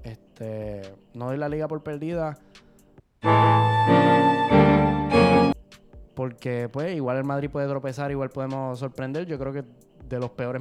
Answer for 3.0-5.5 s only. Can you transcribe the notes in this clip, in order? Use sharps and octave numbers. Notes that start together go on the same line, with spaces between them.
A2 E3 G#3 A5
C#3 F3 A#3 D4
D2 D3 G3 A#3 D4
F2 C#3 F#3 A#3 C#4 G#5